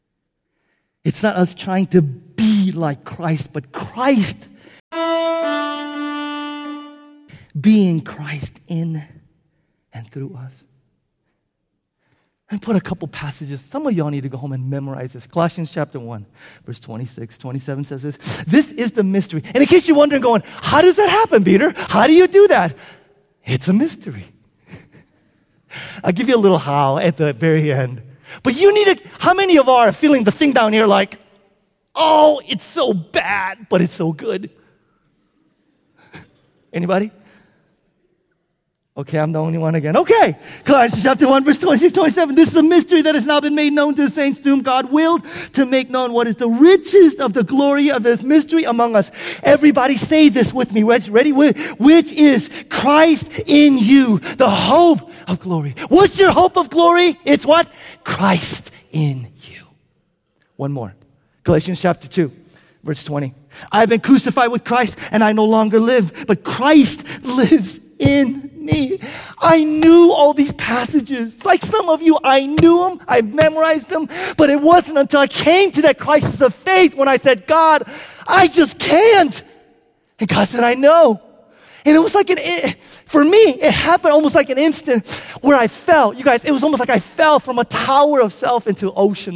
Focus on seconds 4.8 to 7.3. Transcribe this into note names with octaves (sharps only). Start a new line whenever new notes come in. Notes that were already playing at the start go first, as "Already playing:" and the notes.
E4
D4
D4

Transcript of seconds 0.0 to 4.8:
It's not us trying to be like Christ, but Christ